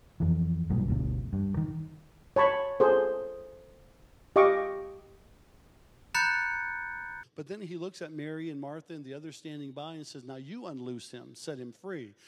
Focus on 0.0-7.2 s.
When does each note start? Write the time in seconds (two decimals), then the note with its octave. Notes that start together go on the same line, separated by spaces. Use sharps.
0.20 F2 E3
0.70 B1 G2 A#2
0.88 G1 D2 B2
1.33 G2
1.57 D#3
2.36 C#5 A5 B5 C#6
2.80 G#4 A4 C5
4.36 G4 D#5 F5 C#6 D6
6.15 A#5 B5 F#6 G6 A6 C#7